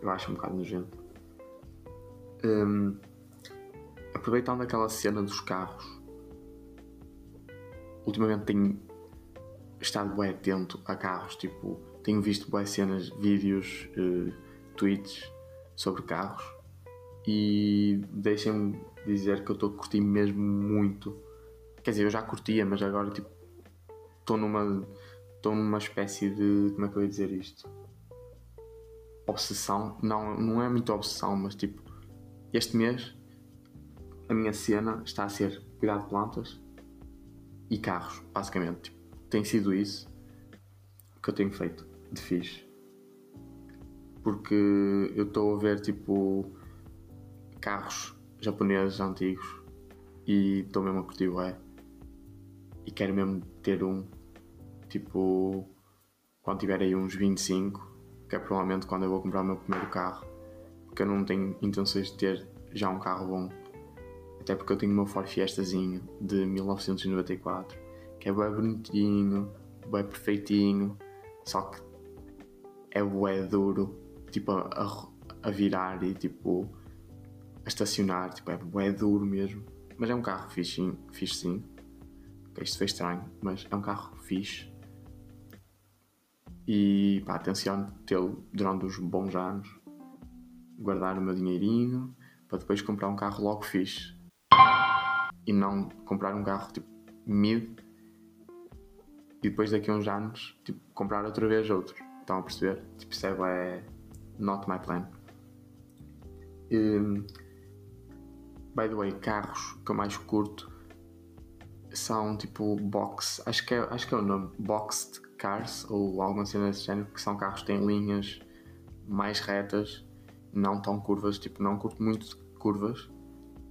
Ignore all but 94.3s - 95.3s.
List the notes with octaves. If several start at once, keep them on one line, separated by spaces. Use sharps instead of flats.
C6
G5
F6